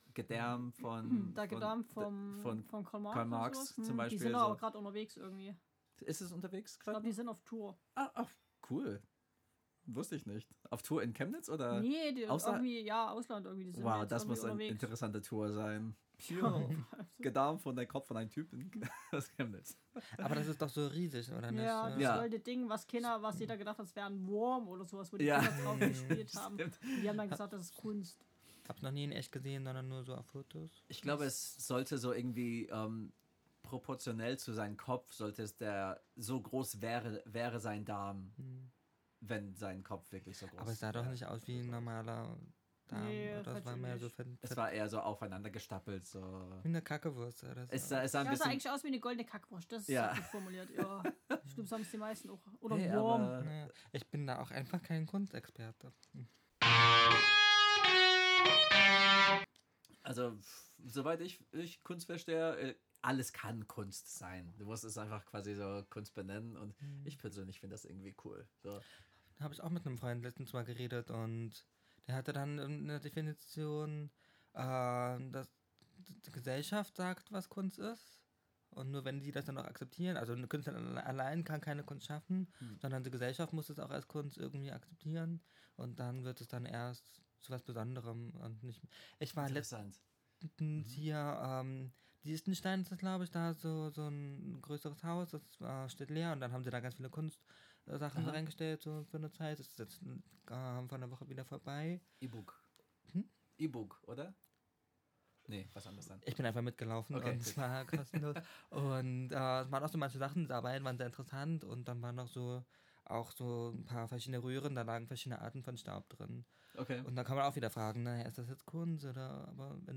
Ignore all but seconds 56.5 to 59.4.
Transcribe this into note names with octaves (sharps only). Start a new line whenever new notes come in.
A#2
G#4
F#4
D#5
G3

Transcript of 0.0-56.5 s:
Gedärm von... Da geht dann vom, von, von Karl Marx. Karl Marx zum Hm, Beispiel. Die sind so. aber gerade unterwegs irgendwie. Ist es unterwegs Ich glaube, gerade? die sind auf Tour. Ah, ah, cool. Wusste ich nicht. Auf Tour in Chemnitz oder? Nee, die Außer- irgendwie, ja, Ausland irgendwie. Wow, das muss eine unterwegs. interessante Tour sein. Gedärm von der Kopf von einem Typen aus Chemnitz. Aber das ist doch so riesig, oder nicht? Ja, das Ja. alte Ding, was Kinder, was jeder gedacht hat, es wäre ein Wurm oder sowas, wo die Ja. Kinder drauf gespielt haben. Die haben dann gesagt, das ist Kunst. Hab's noch nie in echt gesehen, sondern nur so auf Fotos. Ich glaube, es sollte so irgendwie ähm, proportionell zu seinem Kopf, sollte es der so groß wäre, wäre sein Darm. wenn sein Kopf wirklich so groß Aber es sah doch wäre. nicht aus wie ein normaler Darm. Nee, oder? Das war mehr so ver Es ver war eher so aufeinander gestapelt. So. wie eine Kackewurst. Oder so. Es sah, es sah ein Ja, sah bisschen. eigentlich aus wie eine goldene Kackwurst. Das ist Ja. ja. gut formuliert. Ja. Stimmt, so haben es die meisten auch. Oder Nee, Wurm. aber- Ja, ich bin da auch einfach kein Kunstexperte.